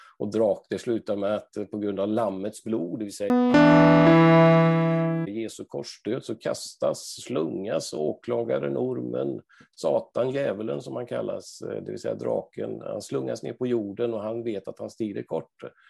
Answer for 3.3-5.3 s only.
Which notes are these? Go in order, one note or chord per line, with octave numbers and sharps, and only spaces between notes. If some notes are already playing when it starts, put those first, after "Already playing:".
Already playing: B3
E3 D4
E4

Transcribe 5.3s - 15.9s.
Jesu korsdöd, så kastas, slungas åklagaren, ormen, Satan, djävulen som han kallas, eh, det vill säga draken, han slungas ner på jorden och han vet att hans tid är kort.